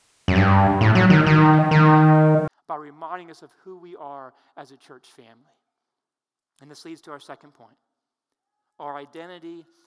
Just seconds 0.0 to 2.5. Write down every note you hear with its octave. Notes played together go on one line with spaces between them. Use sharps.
F#2
G2
A2
F#3
D#3
D#3
D#3